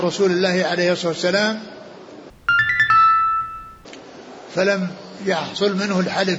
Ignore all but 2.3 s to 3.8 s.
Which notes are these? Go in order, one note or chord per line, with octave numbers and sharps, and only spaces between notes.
F6
A6
B6
A6
E6